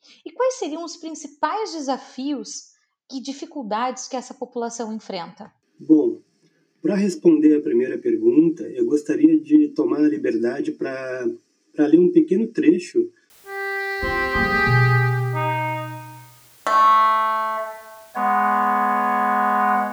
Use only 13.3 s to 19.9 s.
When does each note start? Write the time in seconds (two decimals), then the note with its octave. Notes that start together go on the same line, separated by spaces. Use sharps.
13.47 G4
14.03 C4 F4
14.35 G3 A#3 G#4
14.67 B2
15.35 D#4
16.67 A3
18.15 G#3 B3 C#5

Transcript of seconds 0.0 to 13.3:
E quais seriam os principais desafios e dificuldades que essa população enfrenta? Bom, para responder a primeira pergunta, eu gostaria de tomar a liberdade para ler um pequeno trecho